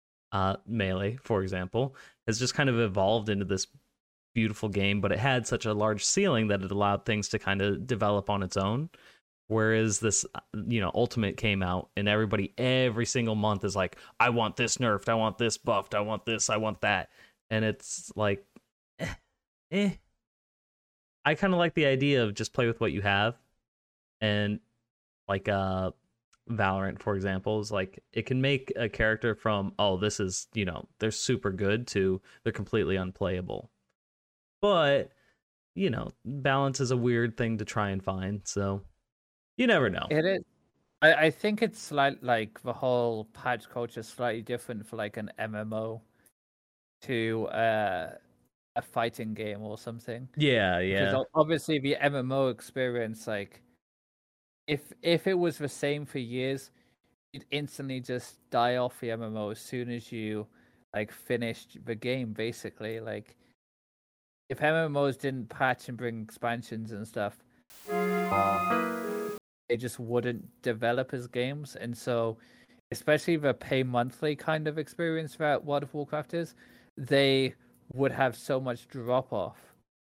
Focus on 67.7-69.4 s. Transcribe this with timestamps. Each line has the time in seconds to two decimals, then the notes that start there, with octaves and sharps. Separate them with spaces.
67.87 F#3 F4 G#4 F5
68.32 G2 D#6
68.70 A#3 E4 B4
69.03 G3 G#4